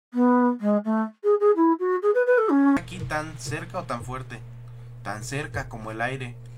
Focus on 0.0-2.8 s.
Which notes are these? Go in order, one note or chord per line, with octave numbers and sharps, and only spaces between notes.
B3
G#3
A3
G#4
G#4
E4
F#4
G#4
B4
B4
A4
C#4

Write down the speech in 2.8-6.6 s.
aquí tan cerca o tan fuerte. Tan cerca como el aire.